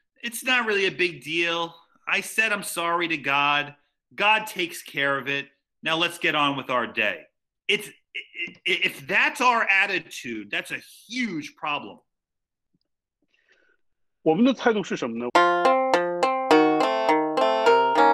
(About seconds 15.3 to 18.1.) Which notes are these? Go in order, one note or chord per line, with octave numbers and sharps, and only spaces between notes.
F3 F4
C4
F3
C4
D#3 F#4
A3 C4
D#3
A3 C4
C3 A#4
D#3 A#3 C#4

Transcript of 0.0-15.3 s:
It's not really a big deal. I said I'm sorry to God. God takes care of it. Now let's get on with our day. It's i- i- if that's our attitude, that's a huge problem. 我们的态度是什么呢？